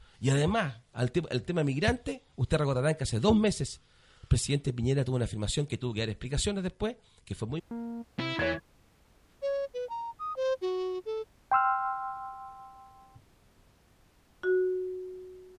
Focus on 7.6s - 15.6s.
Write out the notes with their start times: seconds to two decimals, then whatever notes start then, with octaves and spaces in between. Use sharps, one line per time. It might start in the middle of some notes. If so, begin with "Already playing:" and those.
7.71 A#3
8.19 C3 E4
8.39 E2 E3 C#5 G#6
9.42 C#5
9.74 B4
9.89 A#5
10.19 D#6
10.36 C5
10.62 F#4
11.06 A4
11.52 G5 C6 E6 F6
14.43 F#4